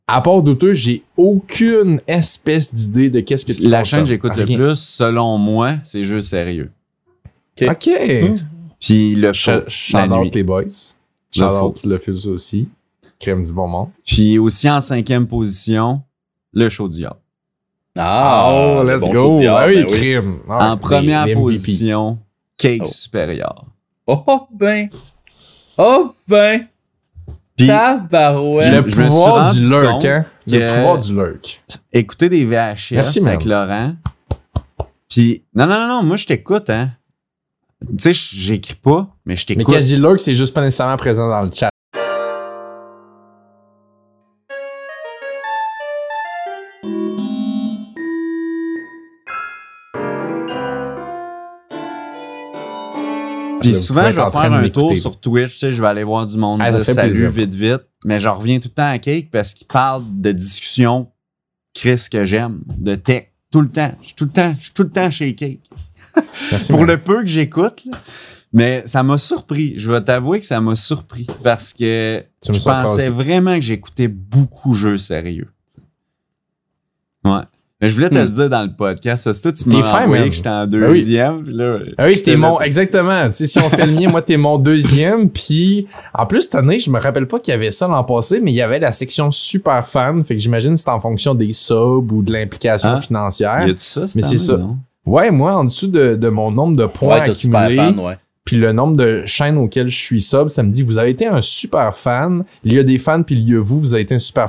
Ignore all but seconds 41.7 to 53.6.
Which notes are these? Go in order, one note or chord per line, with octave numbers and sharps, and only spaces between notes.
G#2 F4 G4 A#4 D5 A5
C#5
D#5
A#4
C#5
A5
D5
A5
F5
G4
G#3 E4 F#4
G#3 A3 C4
E4 A#6
E6 F6 G#6 C7 D#7
C#3 F#3 G#3 A#3 D4 A#4
E3 A#3 G4
C#2 C4 B4 F#5 G6 F7
F4
D3 D4 E4 F4
B4
G3 A3 C5 F#5
A3 C#4 D4 G#4 C#6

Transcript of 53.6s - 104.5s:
Puis là. Souvent, je vais faire un tour sur Twitch, tu sais, je vais aller voir du monde Ah, dire salut plaisir. vite, vite. Mais je reviens tout le temps à Cake parce qu'il parle de discussions Chris que j'aime, de tech, tout le temps. Je suis tout le temps, je suis tout le temps chez Cake. Merci, Pour man. le peu que j'écoute. Mais ça m'a surpris. Je vais t'avouer que ça m'a surpris parce que Tu je pensais vraiment que j'écoutais beaucoup de jeux sérieux. Ouais. Mais je voulais te Hmm. le dire dans le podcast parce que toi, tu T'es m'as envoyé que j'étais en Ben oui. deuxième. puis là, Ah oui, j'étais t'es mon. Exactement. Tu sais, si on fait le mien, moi, t'es mon deuxième. Puis, en plus, cette année, je me rappelle pas qu'il y avait ça l'an passé, mais il y avait la section super fan. Fait que j'imagine que c'est en fonction des subs ou de l'implication Ah. financière. Y a-tu ça? Mais c'est ça. non? Ouais, moi, en dessous de, de mon nombre de points Ouais, accumulés, fan, ouais. puis le nombre de chaînes auxquelles je suis sub, ça me dit vous avez été un super fan. Il y a des fans, puis il y a vous, vous avez été un super